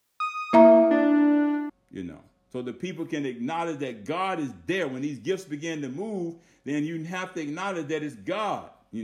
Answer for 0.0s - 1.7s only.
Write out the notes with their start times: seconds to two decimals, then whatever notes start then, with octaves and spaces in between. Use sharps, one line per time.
0.20 D#6
0.53 A#3 E4 E5 A#5
0.91 D4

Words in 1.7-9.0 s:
you know. So the people can acknowledge that God is there. When these gifts begin to move, then you have to acknowledge that it's God, you